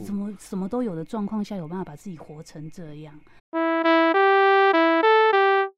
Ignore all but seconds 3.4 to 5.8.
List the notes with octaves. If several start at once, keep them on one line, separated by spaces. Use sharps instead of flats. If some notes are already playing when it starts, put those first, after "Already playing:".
E4
E4
G4
E4
A4
G4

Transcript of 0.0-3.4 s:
什么什么都有的状况下，有办法把自己活成这样，